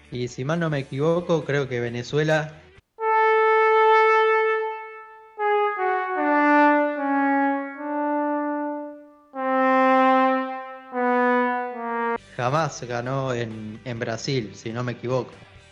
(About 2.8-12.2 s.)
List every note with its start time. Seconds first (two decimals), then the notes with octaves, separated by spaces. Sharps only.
3.01 A4
5.39 G#4
5.79 F#4
6.18 D4
6.98 C#4
7.77 D4
9.36 C4
10.94 B3
11.74 A#3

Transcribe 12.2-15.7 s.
jamás ganó en, Brasil, si no me equivoco.